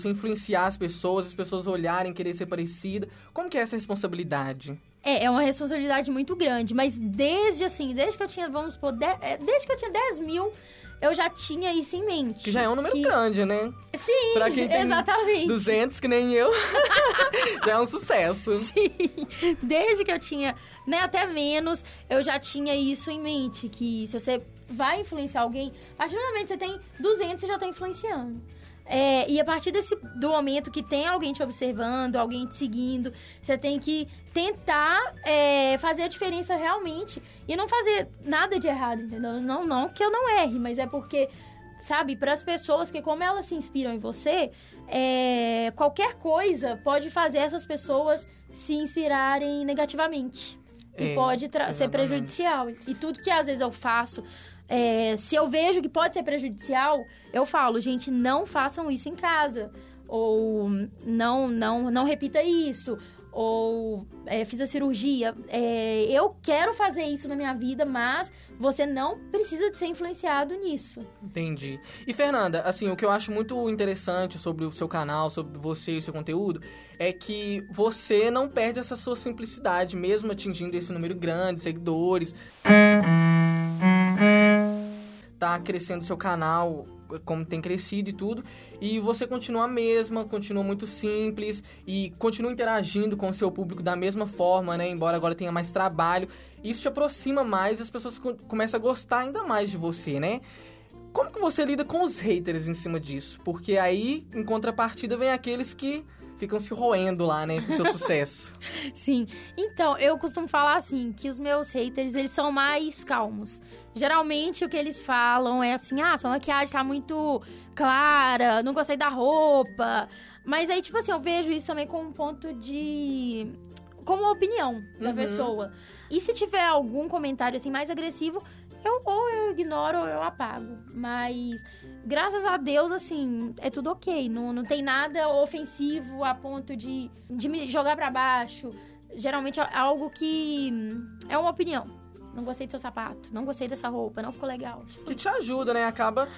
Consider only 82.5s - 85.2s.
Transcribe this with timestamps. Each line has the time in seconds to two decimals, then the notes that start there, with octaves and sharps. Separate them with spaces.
82.66 G#3
83.04 E3
83.81 F#3
84.19 G#3